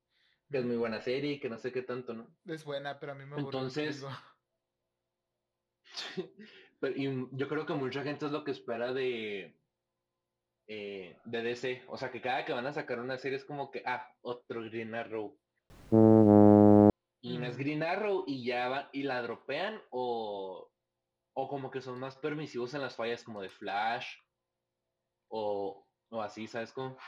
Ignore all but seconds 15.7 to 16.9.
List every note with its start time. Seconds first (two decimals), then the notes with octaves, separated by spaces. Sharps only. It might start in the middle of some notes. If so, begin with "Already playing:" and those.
15.92 A2
16.25 G#2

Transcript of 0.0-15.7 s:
Que es muy buena serie y que no sé qué tanto, ¿no? Es buena, pero a mí me un Entonces- Pero, yo creo que mucha gente es lo que espera de, eh, de DC. O sea, que cada que van a sacar una serie es como que, ah, otro Green Arrow.